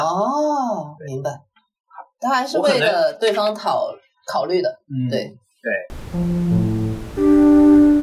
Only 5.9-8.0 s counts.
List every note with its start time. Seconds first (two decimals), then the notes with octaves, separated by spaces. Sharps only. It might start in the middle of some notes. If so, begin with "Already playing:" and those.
6.13 F3
6.51 A2
7.17 D4 G4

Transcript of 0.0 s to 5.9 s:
哦，明白。他还是为了对方讨考虑的，嗯，对对，